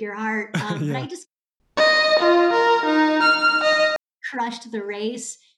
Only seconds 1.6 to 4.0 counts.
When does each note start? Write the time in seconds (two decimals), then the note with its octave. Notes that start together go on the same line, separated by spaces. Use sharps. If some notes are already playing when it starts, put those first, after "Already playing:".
1.77 D#5
2.19 F4
2.52 A#4
2.85 D#4
3.22 F6
3.63 D#5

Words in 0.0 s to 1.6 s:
your heart um, yeah. but i just